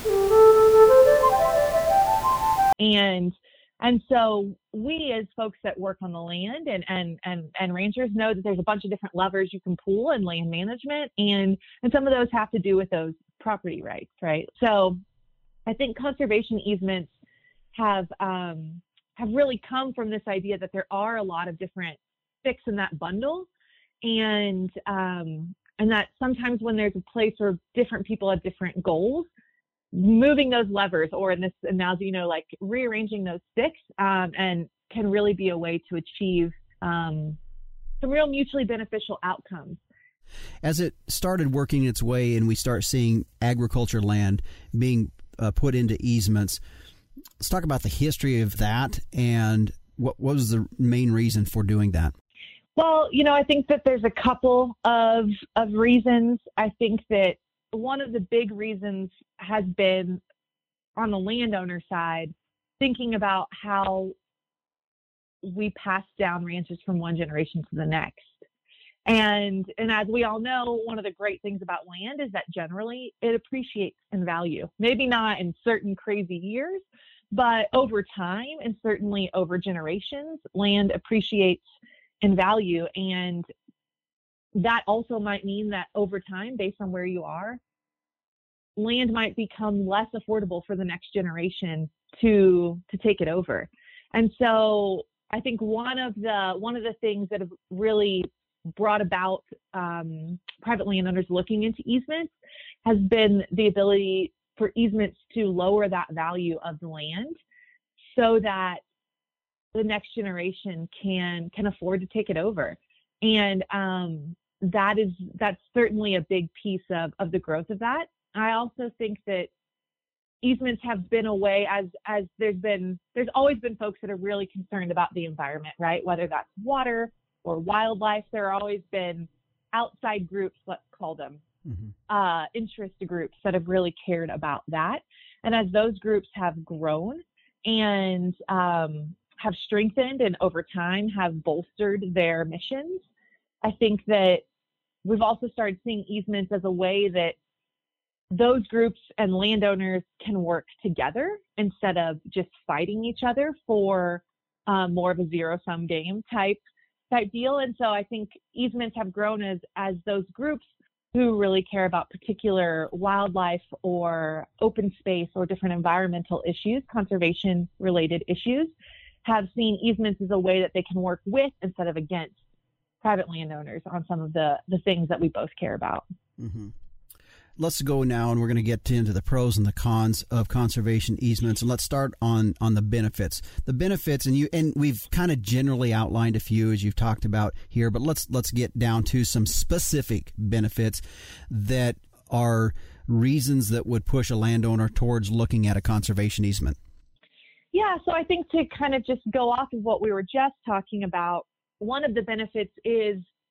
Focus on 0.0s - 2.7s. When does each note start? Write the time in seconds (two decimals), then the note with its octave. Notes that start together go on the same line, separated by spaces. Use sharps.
0.04 A4
0.09 G4
0.29 A4
0.55 A4
0.72 A4
0.88 C5
1.05 D5
1.22 C6
1.31 G5
1.39 E5
1.55 D5
1.72 E5
1.89 G5
2.06 A5
2.23 C6
2.40 A5
2.57 G5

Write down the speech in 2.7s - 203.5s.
And and so we as folks that work on the land and, and, and, and ranchers know that there's a bunch of different levers you can pull in land management and, and some of those have to do with those property rights, right? So I think conservation easements have um, have really come from this idea that there are a lot of different sticks in that bundle, and um, and that sometimes when there's a place where different people have different goals, moving those levers, or in this analogy, you know, like rearranging those sticks, um, and can really be a way to achieve um, some real mutually beneficial outcomes. As it started working its way, and we start seeing agriculture land being uh, put into easements Let's talk about the history of that and what, what was the main reason for doing that? Well, you know, I think that there's a couple of of reasons. I think that one of the big reasons has been on the landowner side, thinking about how we pass down ranches from one generation to the next. And and as we all know, one of the great things about land is that generally it appreciates in value. Maybe not in certain crazy years, but over time and certainly over generations, land appreciates in value. And that also might mean that over time, based on where you are, land might become less affordable for the next generation to to take it over. And so I think one of the one of the things that have really brought about um, private landowners looking into easements has been the ability for easements to lower that value of the land so that the next generation can can afford to take it over. And um, that is that's certainly a big piece of of the growth of that. I also think that easements have been a way as as there's been there's always been folks that are really concerned about the environment right? Whether that's water or wildlife there have always been outside groups let's call them mm-hmm. uh, interest groups that have really cared about that. And as those groups have grown and um, have strengthened and over time have bolstered their missions, I think that we've also started seeing easements as a way that those groups and landowners can work together instead of just fighting each other for um, more of a zero sum game type type deal. And so I think easements have grown as as those groups who really care about particular wildlife or open space or different environmental issues, conservation related issues, have seen easements as a way that they can work with instead of against private landowners on some of the, the things that we both care about. Mm-hmm. Let's go now, and we're going to get into the pros and the cons of conservation easements. And let's start on on the benefits. The benefits, and you and we've kind of generally outlined a few as you've talked about here, but let's let's get down to some specific benefits that are reasons that would push a landowner towards looking at a conservation easement. Yeah, so I think to kind of just go off of what we were just talking about, one of the benefits is